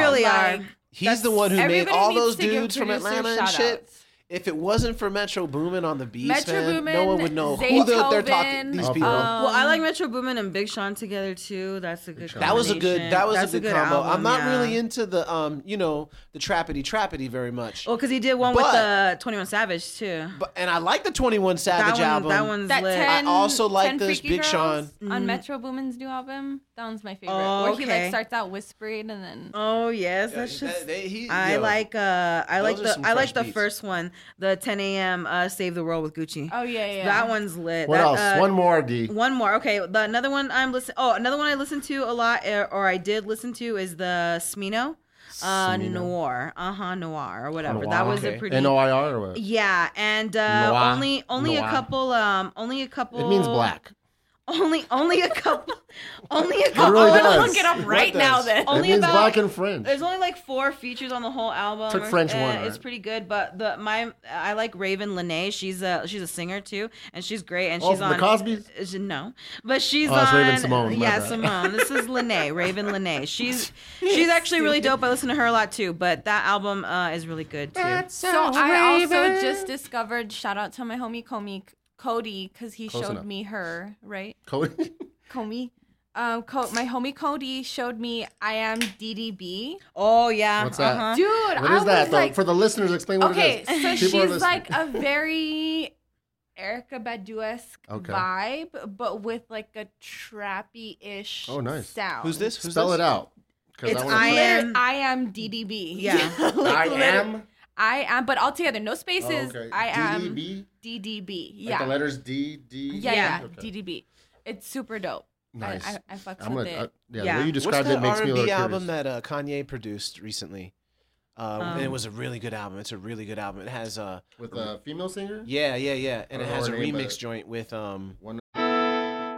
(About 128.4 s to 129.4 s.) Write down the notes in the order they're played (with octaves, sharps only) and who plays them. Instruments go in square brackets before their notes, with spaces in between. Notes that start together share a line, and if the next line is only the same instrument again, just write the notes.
[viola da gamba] B3 E4 A4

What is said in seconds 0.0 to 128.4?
really Like, are. He's the one who made all those dudes from Atlanta and shit. shout-outs. If it wasn't for Metro Boomin on the beats, Metro man, Boomin, no one would know who the, they're talking. Zaytoven, These Oh, people. um, Well, I like Metro Boomin and Big Sean together too. That's a good. That was a good. That was That's a good, combo. album, I'm not yeah. really into the um, you know, the trappity trappity very much. Well, because he did one But- with the Twenty One Savage too. But and I like the 21 Savage that one, album. that one's that lit. 10, I also like 10 this Big Sean. on Mhm. Metro Boomin's new album. That one's my favorite. Oh, Where he like starts out whispering and then oh yes, Yeah, that's that- just. they- he- I yo, like uh I like the I like the first one, the 10 a.m. uh Save the World with Gucci. oh yeah yeah That one's lit. What That, else? uh, One more, D. One more. Okay, the another one I'm listening. Oh, another one I listen to a lot, or, or I did listen to, is the Smino, uh, Smino. Noir, uh huh, Noir or whatever. Noir, that was okay. a pretty. N O I R or? Yeah, and uh, Noir. only only Noir. a couple. Um, only a couple. It means black. Only only a couple. only a It couple. really I'm gonna does. look it up right does? now then. It Only means about- black in French. There's only like four features on the whole album. Took French Uh, one, It's right? pretty good, but the my I like Ravyn Lenae. She's a she's a singer too, and she's great. And Oh, she's from the on Cosbys? Uh, she- No, but she's Oh, it's on. Raven Simone, my Yeah, bad. Simone. This is Lenae, Ravyn Lenae. She's she's actually really dope. I listen to her a lot too. But that album uh, is really good too. So I also just discovered. Shout out to my homie Comey Cody because he Close showed enough. me her right. Cody? Comey, um, Co- my homie Cody showed me I am DDB. Oh yeah. What's that? uh-huh. Dude, What I is that? was though? like, For the listeners, explain what okay, it is. so People are she's listening. like a very Erykah Badu esque Okay. vibe, but with like a trappy ish Oh, nice. sound. Who's this? Who's Spell this? it out. 'cause It's wanna- I Liter- am- I am DDB. Yeah. Like, I liter- am. I am, but all together, no Oh, spaces. okay. I am DDB? DDB. Like Yeah. the letters D, D. yeah, yeah, Okay. DDB. It's super dope. Nice. I, I, I fucks I'm with gonna, it. uh, yeah, Yeah. the way you What's described the it makes R&B little album curious. that uh, Kanye produced recently? Uh, and it Um, was a really good album. It's a really good album. It has a With a female singer? yeah, yeah, yeah, and it has a know her name, remix joint with um One